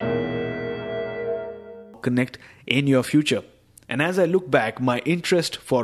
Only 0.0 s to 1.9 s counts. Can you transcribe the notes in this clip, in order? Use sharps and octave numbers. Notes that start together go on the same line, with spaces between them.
B1 E2 A#2 G#3 A#4 E5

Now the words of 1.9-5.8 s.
connect in your future. And as I look back, my interest for